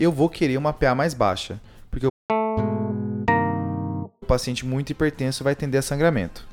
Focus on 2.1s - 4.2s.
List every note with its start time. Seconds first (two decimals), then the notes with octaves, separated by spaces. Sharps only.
2.30 A3
2.57 G#2 B2 G#3
3.28 G2 C3 D#3 A#3 A#5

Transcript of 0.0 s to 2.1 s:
eu vou querer uma PA mais baixa porque o